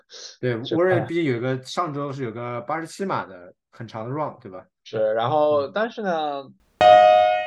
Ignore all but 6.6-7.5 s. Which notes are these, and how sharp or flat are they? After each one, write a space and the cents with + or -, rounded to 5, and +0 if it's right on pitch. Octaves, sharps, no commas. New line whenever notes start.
D#5 +0 F#5 -45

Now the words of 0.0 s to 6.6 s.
对，Warren 毕竟有一个上周是有个八十七码的很长的 run，对吧？是，然后但是呢，